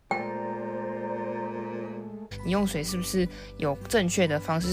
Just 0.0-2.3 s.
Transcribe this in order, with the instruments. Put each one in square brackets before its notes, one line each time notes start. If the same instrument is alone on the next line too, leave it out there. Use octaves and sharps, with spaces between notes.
[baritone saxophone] A#2 [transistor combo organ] G#3 A3 [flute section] C5 D5 A#5 [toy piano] G5